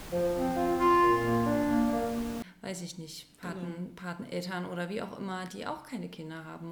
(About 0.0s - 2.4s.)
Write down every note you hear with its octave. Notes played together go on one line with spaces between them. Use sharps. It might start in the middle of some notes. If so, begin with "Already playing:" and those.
F3
C4
F4
F4
A#2
A#3
D4
A#3
A#3
A#3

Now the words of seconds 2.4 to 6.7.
weiß ich nicht, Paten, Pateneltern oder wie auch immer, die auch keine Kinder haben.